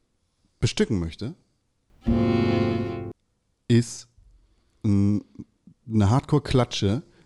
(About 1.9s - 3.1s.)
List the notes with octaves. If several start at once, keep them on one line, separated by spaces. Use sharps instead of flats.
F1 G#2 A#3 C4 C#4 F4 F#4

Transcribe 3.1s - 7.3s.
ist eine Hardcore-Klatsche